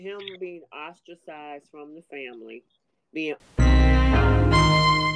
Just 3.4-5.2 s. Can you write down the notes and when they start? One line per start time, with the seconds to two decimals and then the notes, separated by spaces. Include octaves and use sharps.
3.59 B1 D#3 C4 B6
4.11 D2 G#2 F4
4.51 D#3 C6 C7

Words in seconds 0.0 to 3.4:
him being ostracized from the family, being